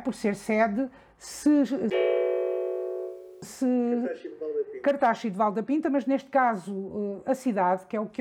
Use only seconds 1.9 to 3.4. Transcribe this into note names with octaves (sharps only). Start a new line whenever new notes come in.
F#4 G#4 A4 B4 C#5 E5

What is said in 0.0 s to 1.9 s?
Por ser sede, se.